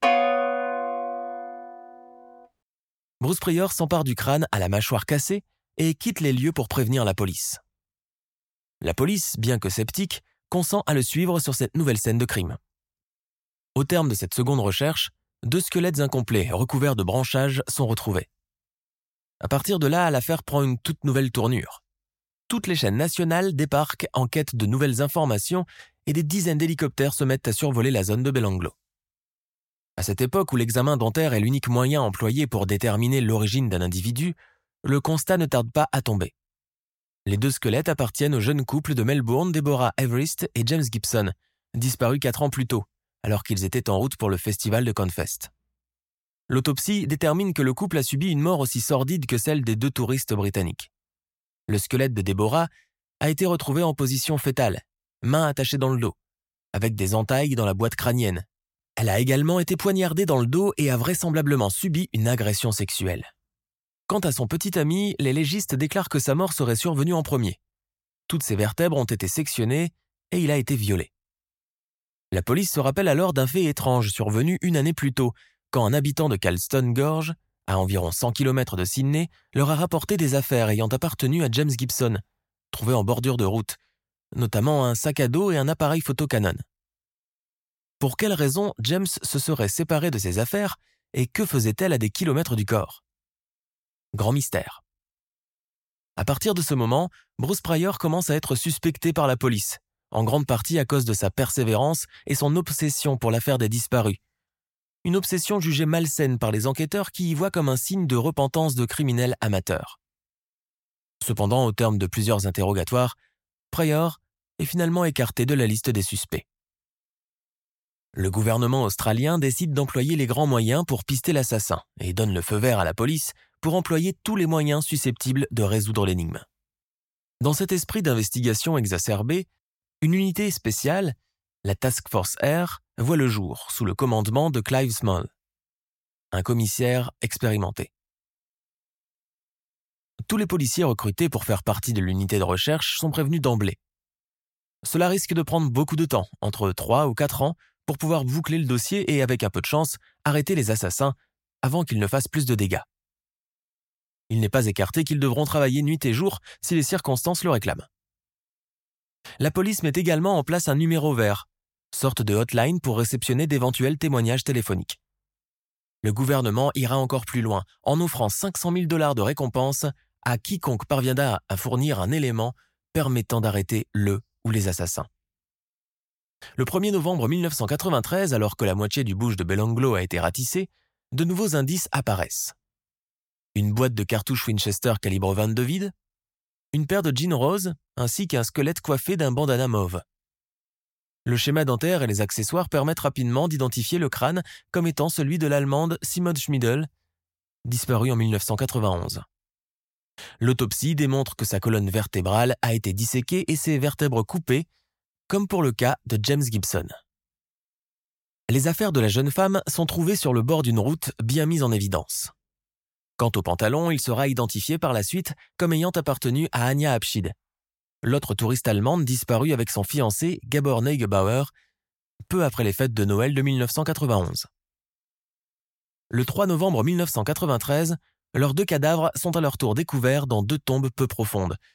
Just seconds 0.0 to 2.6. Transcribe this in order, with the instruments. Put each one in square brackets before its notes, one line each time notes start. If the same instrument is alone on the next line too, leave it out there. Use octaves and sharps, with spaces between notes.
[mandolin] B3 F4 C#5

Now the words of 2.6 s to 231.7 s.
Bruce Pryor s'empare du crâne à la mâchoire cassée et quitte les lieux pour prévenir la police. La police, bien que sceptique, consent à le suivre sur cette nouvelle scène de crime. Au terme de cette seconde recherche, deux squelettes incomplets recouverts de branchages sont retrouvés. À partir de là, l'affaire prend une toute nouvelle tournure. Toutes les chaînes nationales débarquent en quête de nouvelles informations et des dizaines d'hélicoptères se mettent à survoler la zone de Belanglo. À cette époque où l'examen dentaire est l'unique moyen employé pour déterminer l'origine d'un individu, le constat ne tarde pas à tomber. Les deux squelettes appartiennent au jeune couple de Melbourne, Deborah Everest et James Gibson, disparus quatre ans plus tôt, alors qu'ils étaient en route pour le festival de Confest. L'autopsie détermine que le couple a subi une mort aussi sordide que celle des deux touristes britanniques. Le squelette de Deborah a été retrouvé en position fétale, main attachée dans le dos, avec des entailles dans la boîte crânienne. Elle a également été poignardée dans le dos et a vraisemblablement subi une agression sexuelle. Quant à son petit ami, les légistes déclarent que sa mort serait survenue en premier. Toutes ses vertèbres ont été sectionnées et il a été violé. La police se rappelle alors d'un fait étrange survenu une année plus tôt, quand un habitant de Calston Gorge, à environ 100 km de Sydney, leur a rapporté des affaires ayant appartenu à James Gibson, trouvées en bordure de route, notamment un sac à dos et un appareil photo Canon. Pour quelle raison James se serait séparé de ses affaires et que faisait-elle à des kilomètres du corps? Grand mystère. À partir de ce moment, Bruce Pryor commence à être suspecté par la police, en grande partie à cause de sa persévérance et son obsession pour l'affaire des disparus. Une obsession jugée malsaine par les enquêteurs qui y voient comme un signe de repentance de criminels amateurs. Cependant, au terme de plusieurs interrogatoires, Pryor est finalement écarté de la liste des suspects. Le gouvernement australien décide d'employer les grands moyens pour pister l'assassin et donne le feu vert à la police pour employer tous les moyens susceptibles de résoudre l'énigme. Dans cet esprit d'investigation exacerbé, une unité spéciale, la Task Force Air, voit le jour sous le commandement de Clive Small, un commissaire expérimenté. Tous les policiers recrutés pour faire partie de l'unité de recherche sont prévenus d'emblée cela risque de prendre beaucoup de temps, entre 3 ou 4 ans, pour pouvoir boucler le dossier et, avec un peu de chance, arrêter les assassins avant qu'ils ne fassent plus de dégâts. Il n'est pas écarté qu'ils devront travailler nuit et jour si les circonstances le réclament. La police met également en place un numéro vert, sorte de hotline pour réceptionner d'éventuels témoignages téléphoniques. Le gouvernement ira encore plus loin en offrant 500 000 dollars de récompense à quiconque parviendra à fournir un élément permettant d'arrêter le ou les assassins. Le 1er novembre 1993, alors que la moitié du bouge de Belanglo a été ratissé, de nouveaux indices apparaissent. Une boîte de cartouches Winchester calibre 22 vide, une paire de jeans roses ainsi qu'un squelette coiffé d'un bandana mauve. Le schéma dentaire et les accessoires permettent rapidement d'identifier le crâne comme étant celui de l'allemande Simone Schmidl, disparue en 1991. L'autopsie démontre que sa colonne vertébrale a été disséquée et ses vertèbres coupées, comme pour le cas de James Gibson. Les affaires de la jeune femme sont trouvées sur le bord d'une route bien mise en évidence. Quant au pantalon, il sera identifié par la suite comme ayant appartenu à Anja Abschied, l'autre touriste allemande disparue avec son fiancé Gabor Neugebauer peu après les fêtes de Noël de 1991. Le 3 novembre 1993, leurs deux cadavres sont à leur tour découverts dans deux tombes peu profondes,